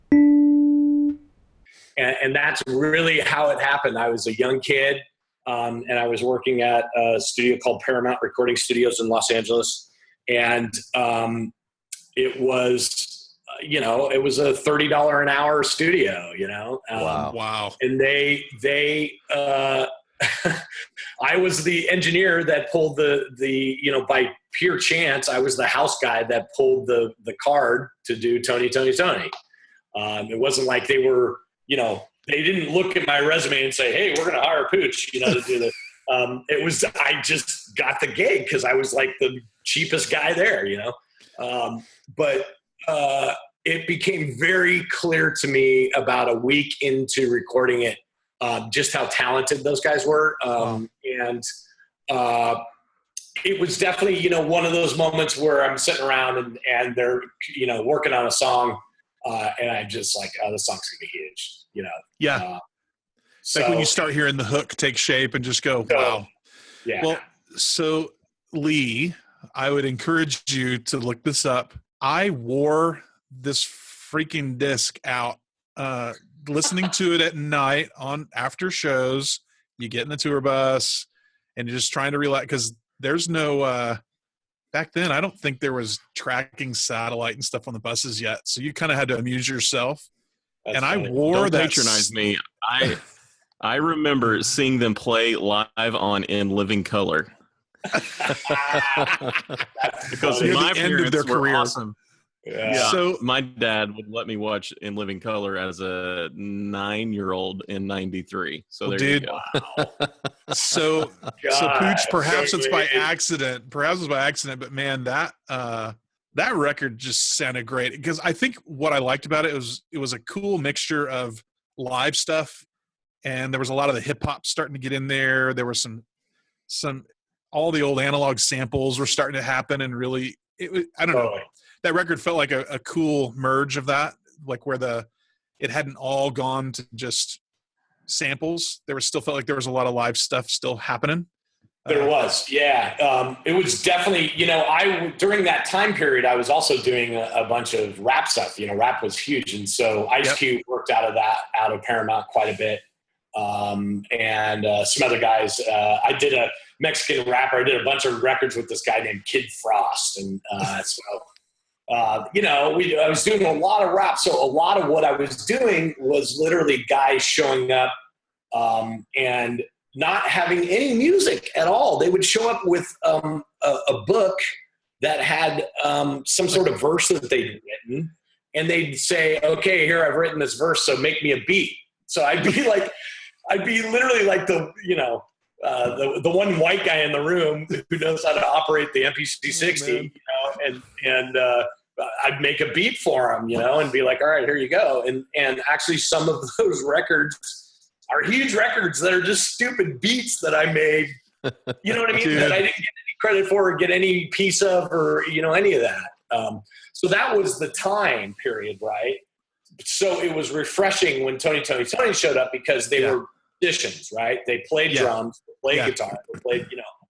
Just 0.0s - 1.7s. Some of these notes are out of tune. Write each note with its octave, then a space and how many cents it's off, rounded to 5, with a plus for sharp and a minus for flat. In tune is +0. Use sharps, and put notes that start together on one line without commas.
D4 -10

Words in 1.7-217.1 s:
And, and that's really how it happened. I was a young kid, um, and I was working at a studio called Paramount Recording Studios in Los Angeles, and um, it was you know, it was a thirty dollar an hour studio. You know, um, Wow. Wow. and they they uh, I was the engineer that pulled the the you know by pure chance I was the house guy that pulled the the card to do Tony Toni Toné. Um, it wasn't like they were you know they didn't look at my resume and say hey we're going to hire Pooch you know to do the. Um, it was I just got the gig because I was like the cheapest guy there, you know. Um, but uh, it became very clear to me about a week into recording it um, just how talented those guys were. Um, And uh, it was definitely, you know, one of those moments where I'm sitting around and, and they're, you know, working on a song. Uh, and I'm just like, oh, this song's going to be huge, you know. Yeah. Uh, It's like when you start hearing the hook take shape and just go, So- wow. yeah. Well, so Lee, I would encourage you to look this up. I wore this freaking disc out, uh, listening to it at night on after shows. You get in the tour bus and you're just trying to relax because there's no uh, back then. I don't think there was tracking satellite and stuff on the buses yet, so you kind of had to amuse yourself. That's and I wore Don't that patronize me. I I remember seeing them play live on in living color because Near my the end of parents their were career. awesome. Yeah. Yeah, So- my dad would let me watch in living color as a nine-year-old in '93. So there dude, you go. So so God, pooch perhaps so it's by accident perhaps it's by accident but man that uh that record just sounded great because i think what i liked about it was it was a cool mixture of live stuff and there was a lot of the hip hop starting to get in there there was some some all the old analog samples were starting to happen and really it was, i don't know that record felt like a, a cool merge of that like where the it hadn't all gone to just samples there was still felt like there was a lot of live stuff still happening There Uh, was, yeah. Um, it was definitely, you know, I during that time period, I was also doing a, a bunch of rap stuff. You know, rap was huge, and so Ice Yep. Cube worked out of that, out of Paramount quite a bit, um, and uh, some other guys. Uh, I did a Mexican rapper. I did a bunch of records with this guy named Kid Frost, and uh, so. Uh, you know, we, I was doing a lot of rap, so a lot of what I was doing was literally guys showing up um, and not having any music at all. They would show up with um, a, a book that had um, some sort of verse that they'd written, and they'd say, "Okay, here I've written this verse, so make me a beat." So I'd be like, I'd be literally like the you know uh, the the one white guy in the room who knows how to operate the MPC sixty, man. you know, and and uh, I'd make a beat for him, you know, and be like, "All right, here you go." And and actually, some of those records are huge records that are just stupid beats that I made. You know what I mean? Dude. That I didn't get any credit for or get any piece of or you know any of that. Um, so that was the time period, right? So it was refreshing when Tony Toni Toné showed up because they Yeah. were musicians, right? They played Yeah. drums, played Yeah. guitar, they played you know.